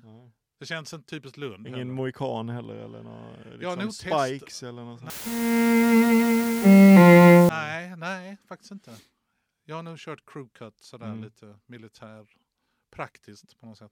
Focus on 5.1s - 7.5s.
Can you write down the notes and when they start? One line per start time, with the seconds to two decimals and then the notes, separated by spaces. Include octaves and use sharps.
5.28 A#3
6.63 G3
6.96 F3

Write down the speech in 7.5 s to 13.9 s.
Nej, nej, faktiskt inte. Jag har nog kört crew cut sådär Mm. lite militär. Praktiskt på något sätt.